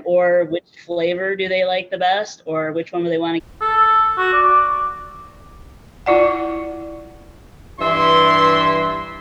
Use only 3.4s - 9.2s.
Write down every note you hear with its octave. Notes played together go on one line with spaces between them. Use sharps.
A4
F#4
D5
E4 F4 D5 F#5
G2 E3 E5 C6